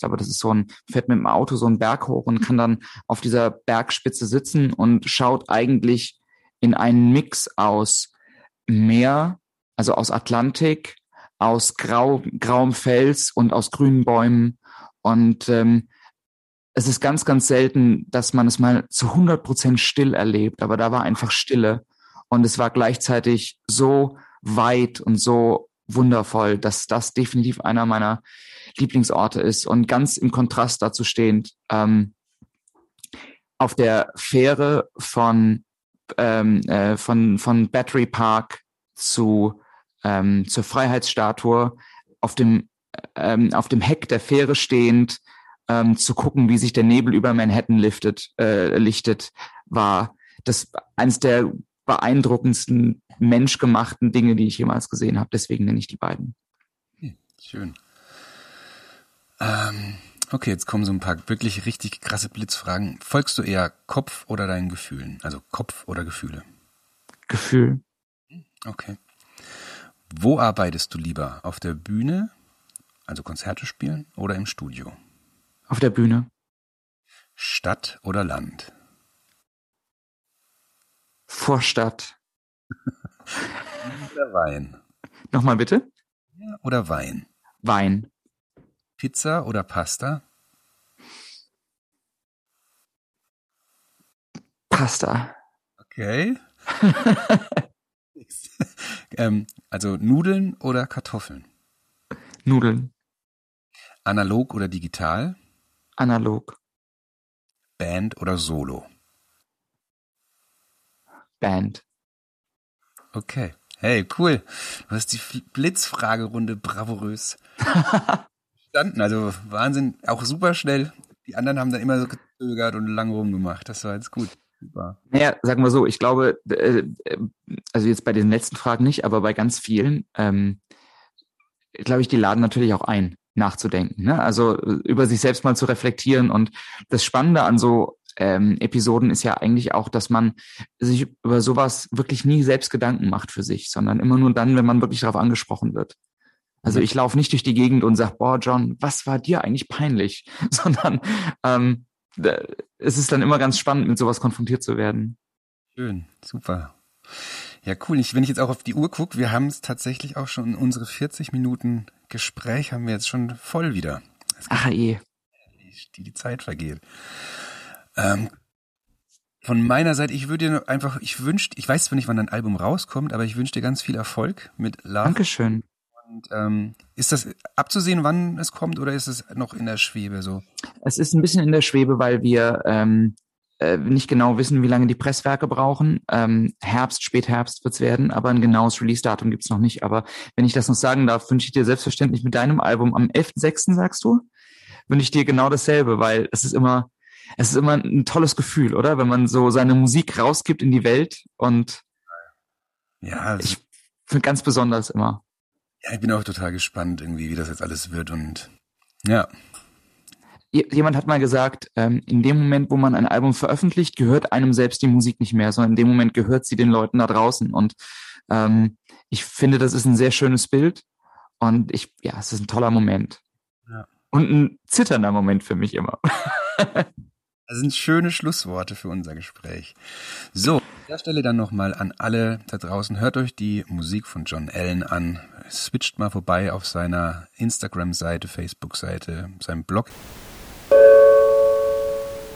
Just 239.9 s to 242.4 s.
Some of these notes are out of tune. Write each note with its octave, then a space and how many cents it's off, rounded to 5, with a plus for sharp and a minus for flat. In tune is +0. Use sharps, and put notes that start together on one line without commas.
A4 +0 C#5 +15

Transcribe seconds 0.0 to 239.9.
aber das ist so ein, fährt mit dem Auto so einen Berg hoch und kann dann auf dieser Bergspitze sitzen und schaut eigentlich in einen Mix aus Meer, also aus Atlantik, aus grau, grauem Fels und aus grünen Bäumen. Und ähm, es ist ganz, ganz selten, dass man es mal zu 100 Prozent still erlebt, aber da war einfach Stille. Und es war gleichzeitig so weit und so wundervoll, dass das definitiv einer meiner Lieblingsorte ist. Und ganz im Kontrast dazu stehend, ähm, auf der Fähre von ähm, äh, von, von Battery Park zu, ähm, zur Freiheitsstatue auf dem, ähm, auf dem Heck der Fähre stehend, ähm, zu gucken, wie sich der Nebel über Manhattan liftet, äh, lichtet, war das eines der beeindruckendsten menschgemachten Dinge, die ich jemals gesehen habe. Deswegen nenne ich die beiden. Hm, schön. Ähm, Okay, jetzt kommen so ein paar wirklich richtig krasse Blitzfragen. Folgst du eher Kopf oder deinen Gefühlen? Also Kopf oder Gefühle? Gefühl. Okay. Wo arbeitest du lieber? Auf der Bühne, also Konzerte spielen, oder im Studio? Auf der Bühne. Stadt oder Land? Vorstadt. oder Wein? Nochmal bitte? Oder Wein? Wein. Pizza oder Pasta? Pasta. Okay. ähm, also Nudeln oder Kartoffeln? Nudeln. Analog oder digital? Analog. Band oder Solo? Band. Okay. Hey, cool. Du hast die Blitzfragerunde bravourös verstanden. Also Wahnsinn, auch super schnell. Die anderen haben dann immer so gezögert und lang rumgemacht. Das war jetzt gut. Super. Naja, sagen wir so, ich glaube, äh, also jetzt bei den letzten Fragen nicht, aber bei ganz vielen, ähm, glaube ich, die laden natürlich auch ein, nachzudenken. Ne? Also über sich selbst mal zu reflektieren. Und das Spannende an so ähm, Episoden ist ja eigentlich auch, dass man sich über sowas wirklich nie selbst Gedanken macht für sich, sondern immer nur dann, wenn man wirklich darauf angesprochen wird. Also ich laufe nicht durch die Gegend und sag, boah, John, was war dir eigentlich peinlich? Sondern ähm, es ist dann immer ganz spannend, mit sowas konfrontiert zu werden. Schön, super. Ja, cool. Ich, wenn ich jetzt auch auf die Uhr gucke, wir haben es tatsächlich auch schon, unsere 40 Minuten Gespräch haben wir jetzt schon voll wieder. Ach eh. Die, die Zeit vergeht. Ähm, von meiner Seite, ich würde dir einfach, ich wünschte, ich weiß zwar nicht, wann dein Album rauskommt, aber ich wünsche dir ganz viel Erfolg mit Love. Dankeschön. Und ähm, ist das abzusehen, wann es kommt, oder ist es noch in der Schwebe so? Es ist ein bisschen in der Schwebe, weil wir ähm, äh, nicht genau wissen, wie lange die Presswerke brauchen. Ähm, Herbst, Spätherbst wird's werden, aber ein genaues Release-Datum gibt's noch nicht. Aber wenn ich das noch sagen darf, wünsche ich dir selbstverständlich mit deinem Album am 11.06., sagst du, wünsche ich dir genau dasselbe, weil es ist immer, es ist immer ein tolles Gefühl, oder? Wenn man so seine Musik rausgibt in die Welt und ja, also ich finde ganz besonders immer. Ja, ich bin auch total gespannt, irgendwie, wie das jetzt alles wird und ja. Jemand hat mal gesagt, ähm, in dem Moment, wo man ein Album veröffentlicht, gehört einem selbst die Musik nicht mehr, sondern in dem Moment gehört sie den Leuten da draußen. Und ähm, ich finde, das ist ein sehr schönes Bild. Und ich, ja, es ist ein toller Moment. Ja. Und ein zitternder Moment für mich immer. Das sind schöne Schlussworte für unser Gespräch. So, an der Stelle dann nochmal an alle da draußen. Hört euch die Musik von John Allen an. switcht mal vorbei auf seiner Instagram-Seite, Facebook-Seite, seinem Blog.